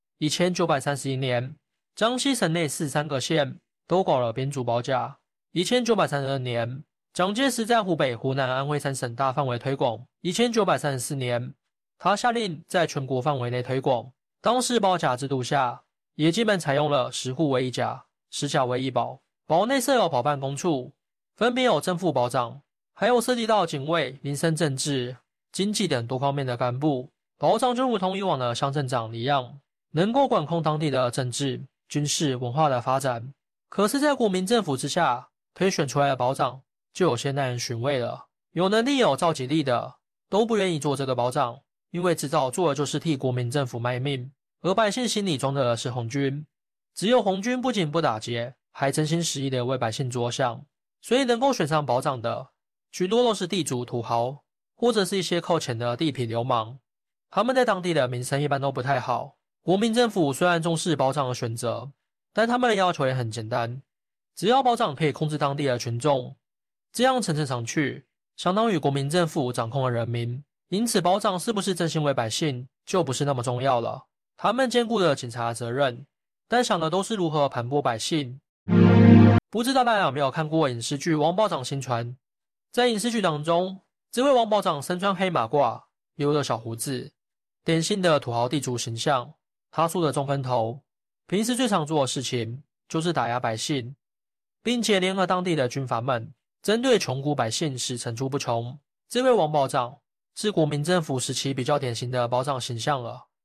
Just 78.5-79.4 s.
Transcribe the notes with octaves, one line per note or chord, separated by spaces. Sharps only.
G#2 F3 A#3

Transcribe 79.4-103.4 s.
不知道大家有没有看过影视剧《王保长新传》？在影视剧当中，这位王保长身穿黑马褂，留着小胡子，典型的土豪地主形象。他梳着中分头，平时最常做的事情就是打压百姓，并且联合当地的军阀们，针对穷苦百姓是层出不穷。这位王保长。是国民政府时期比较典型的保长形象了。